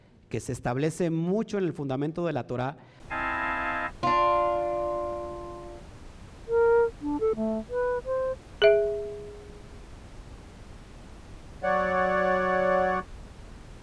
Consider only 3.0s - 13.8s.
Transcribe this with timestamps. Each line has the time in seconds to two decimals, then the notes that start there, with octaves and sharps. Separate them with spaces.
3.10 C4 E4 D#5 F5 G#5 A5
4.03 D4 F4
6.48 A#4
7.02 D4
7.20 A4
7.36 A3
7.70 B4
8.05 C5
8.62 G#4 E5
11.63 F#3 C#5 D5 F#5